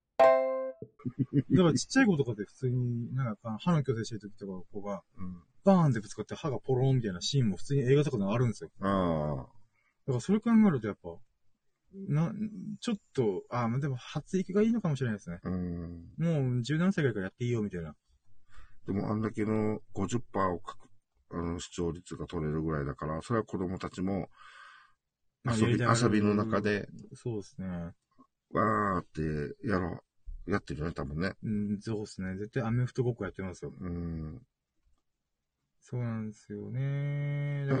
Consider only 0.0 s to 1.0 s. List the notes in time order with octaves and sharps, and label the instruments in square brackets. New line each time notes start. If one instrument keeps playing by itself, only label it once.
[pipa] C4 C5 [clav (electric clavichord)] E5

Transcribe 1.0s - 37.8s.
だからちっちゃい子とかで普通に、なんか歯の矯正してる時とか子が、うん。バーンってぶつかって歯がポロンみたいなシーンも普通に映画とかであるんですよ。ああ。だからそれ考えるとやっぱ、な、ちょっと、ああ、でも発育がいいのかもしれないですね。うん。もう十何歳ぐらいからやっていいよみたいな。でもあんだけの50% をかく、あの、視聴率が取れるぐらいだから、それは子供たちも、まあ遊び、遊びの中で、そうですね。わーってやろう、やってるよね、多分ね。うん、そうですね。絶対アメフトごっこやってますよ。うん。そうなんですよね。